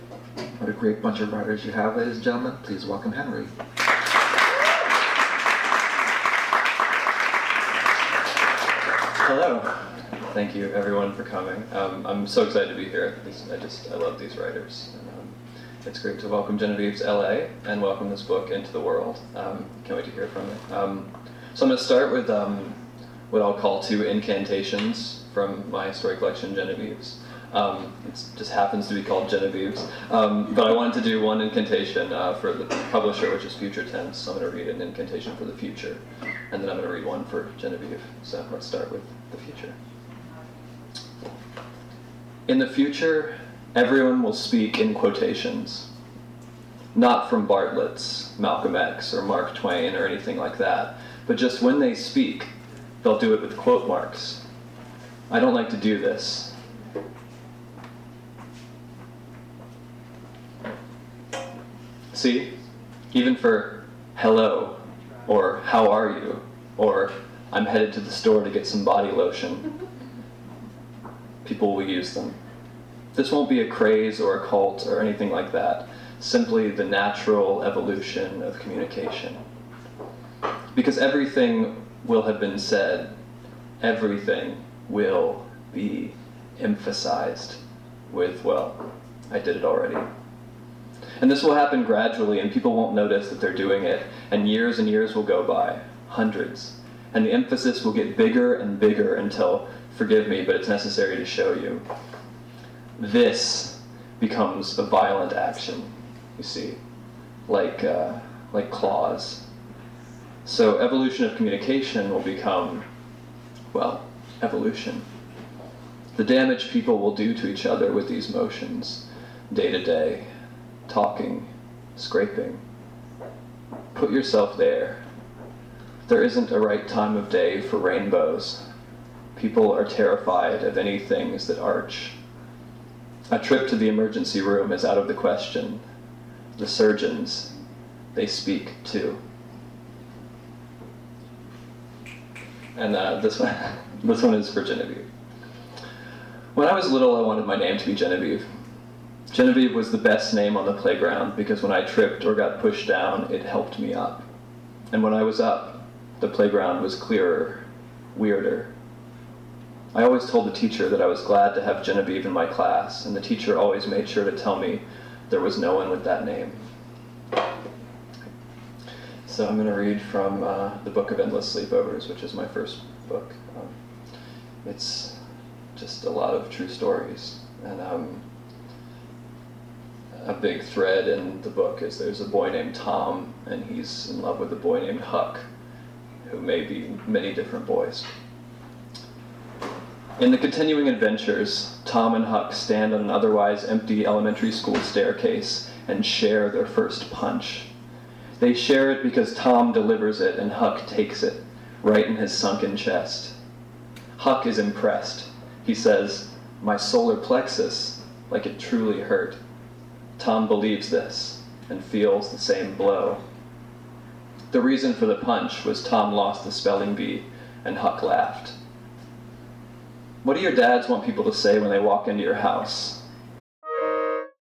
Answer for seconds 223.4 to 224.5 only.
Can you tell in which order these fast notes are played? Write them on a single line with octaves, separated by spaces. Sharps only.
D#5 A#4 C#5 C5 D#4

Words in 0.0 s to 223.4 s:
What a great bunch of writers you have, ladies and gentlemen. Please welcome Henry. Hello. Thank you, everyone, for coming. Um, I'm so excited to be here. I just I love these writers. It's great to welcome Genevieve to LA and welcome this book into the world. Um, can't wait to hear from it. Um, so I'm going to start with um, what I'll call two incantations from my story collection, Genevieve's. Um, it just happens to be called Genevieve's. Um, but I wanted to do one incantation uh, for the publisher, which is future tense. So I'm going to read an incantation for the future, and then I'm going to read one for Genevieve. So let's start with the future. In the future, everyone will speak in quotations. Not from Bartlett's, Malcolm X, or Mark Twain, or anything like that, but just when they speak, they'll do it with quote marks. I don't like to do this. See? Even for hello, or how are you, or I'm headed to the store to get some body lotion, people will use them. This won't be a craze or a cult or anything like that, simply the natural evolution of communication. Because everything will have been said, everything will be emphasized with, well, I did it already. And this will happen gradually, and people won't notice that they're doing it, and years and years will go by, hundreds. And the emphasis will get bigger and bigger until, forgive me, but it's necessary to show you this becomes a violent action, you see, like, uh, like claws. So evolution of communication will become, well, evolution. The damage people will do to each other with these motions, day to day, talking, scraping. Put yourself there. There isn't a right time of day for rainbows. People are terrified of any things that arch a trip to the emergency room is out of the question. The surgeons, they speak too. And uh, this one, this one is for Genevieve. When I was little, I wanted my name to be Genevieve. Genevieve was the best name on the playground because when I tripped or got pushed down, it helped me up. And when I was up, the playground was clearer, weirder, I always told the teacher that I was glad to have Genevieve in my class, and the teacher always made sure to tell me there was no one with that name. So I'm going to read from uh, the Book of Endless Sleepovers, which is my first book. Um, it's just a lot of true stories. And um, a big thread in the book is there's a boy named Tom, and he's in love with a boy named Huck, who may be many different boys. In the continuing adventures, Tom and Huck stand on an otherwise empty elementary school staircase and share their first punch. They share it because Tom delivers it and Huck takes it, right in his sunken chest. Huck is impressed. He says, My solar plexus, like it truly hurt. Tom believes this and feels the same blow. The reason for the punch was Tom lost the spelling bee and Huck laughed. What do your dads want people to say when they walk into your house?